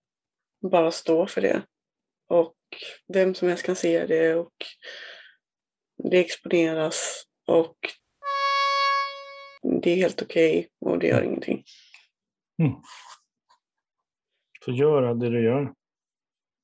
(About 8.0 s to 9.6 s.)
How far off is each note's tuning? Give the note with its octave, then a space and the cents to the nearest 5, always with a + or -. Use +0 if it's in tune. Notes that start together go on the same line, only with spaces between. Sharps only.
C#5 +5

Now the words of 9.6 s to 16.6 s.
det är helt okej okay och det gör ingenting. Mm. Så göra det du gör.